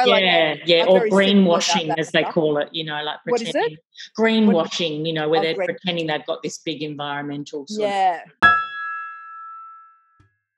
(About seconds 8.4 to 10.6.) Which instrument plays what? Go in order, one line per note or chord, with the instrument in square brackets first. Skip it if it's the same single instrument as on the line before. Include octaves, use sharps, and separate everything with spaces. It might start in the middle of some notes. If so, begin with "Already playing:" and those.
[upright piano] E6 G#6